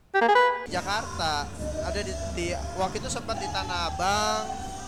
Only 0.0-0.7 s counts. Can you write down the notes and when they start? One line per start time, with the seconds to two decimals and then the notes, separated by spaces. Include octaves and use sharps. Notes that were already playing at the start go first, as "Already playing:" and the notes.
0.14 G4
0.21 A#3
0.28 G#4
0.35 B4